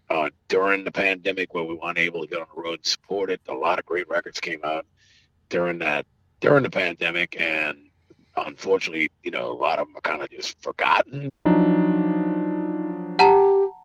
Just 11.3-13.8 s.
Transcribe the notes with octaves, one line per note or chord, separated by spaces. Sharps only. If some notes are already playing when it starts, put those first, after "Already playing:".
F3 F#3 D4 D#4
G4 F#5 A5 A#5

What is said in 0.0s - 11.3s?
uh, during the pandemic where we weren't able to get on the road and support it. A lot of great records came out during that during the pandemic, and unfortunately, you know, a lot of them are kind of just forgotten